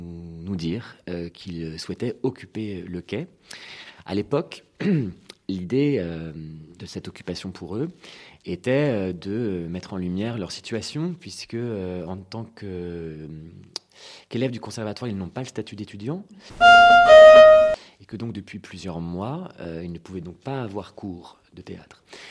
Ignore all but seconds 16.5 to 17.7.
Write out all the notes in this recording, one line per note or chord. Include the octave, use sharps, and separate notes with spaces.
F5
D#5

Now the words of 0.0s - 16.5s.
nous dire euh, qu'ils souhaitaient occuper le quai. À l'époque, l'idée de cette occupation pour eux était de mettre en lumière leur situation, puisque en tant que qu'élèves du conservatoire, ils n'ont pas le statut d'étudiant